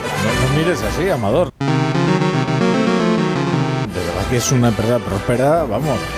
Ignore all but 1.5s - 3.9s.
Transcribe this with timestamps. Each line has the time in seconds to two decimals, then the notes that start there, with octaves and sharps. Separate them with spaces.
1.61 C#3
1.68 C3 D#3
1.94 C#3 F3
2.07 D#3 F#3
2.21 D#3 F#3
2.34 C3 D#3
2.47 C3 D#3
2.61 F#3 A#3
2.74 A3 C4
2.87 F#3 A#3
3.00 F3 A3
3.17 D#3 F#3
3.35 C#3 F3
3.46 F3
3.53 C3 D#3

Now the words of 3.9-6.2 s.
De verdad que es una empresa próspera, vamos.